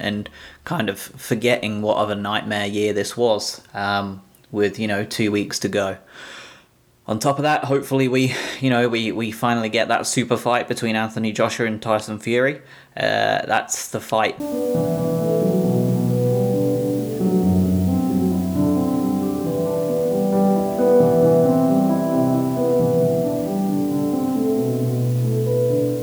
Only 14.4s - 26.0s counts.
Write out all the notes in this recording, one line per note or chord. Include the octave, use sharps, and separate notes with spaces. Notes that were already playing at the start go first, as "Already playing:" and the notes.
Already playing: D4
B3
E3
E3
A3
F#3
B2
B2
B3
G3
D3
D3
A3
F#3
F#2
F#2
C4
F#3
E4
D3
C4
G3
G4
E3
D4
B3
G3
G3
E4
B3
E3
E3
C4
G3
E4
C3
E4
B3
E3
E3
D4
G3
D3
D3
C4
A3
B2
B2
E4
A3
B4
D3